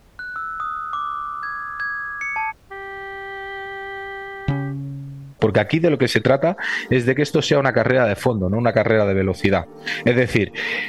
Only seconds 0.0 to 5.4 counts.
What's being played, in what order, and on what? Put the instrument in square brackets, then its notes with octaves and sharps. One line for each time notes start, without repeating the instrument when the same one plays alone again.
[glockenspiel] F#6
E6
D#6
D6
G#6
G#6
C#7
A5
[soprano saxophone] G4
[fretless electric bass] C#3 C#4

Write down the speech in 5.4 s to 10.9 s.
Porque aquí de lo que se trata es de que esto sea una carrera de fondo, no una carrera de velocidad. Es decir,